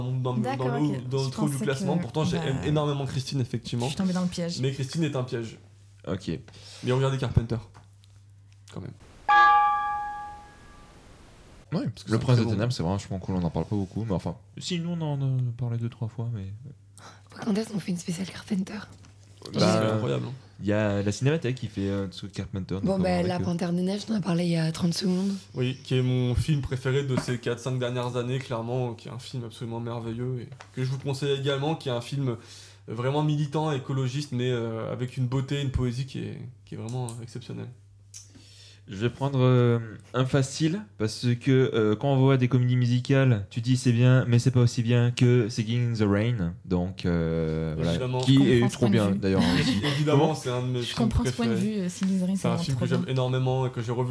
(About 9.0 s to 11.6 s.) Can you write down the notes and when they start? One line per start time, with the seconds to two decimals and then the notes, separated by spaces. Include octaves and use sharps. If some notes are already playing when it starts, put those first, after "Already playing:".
9.29 G#5 D6 G#6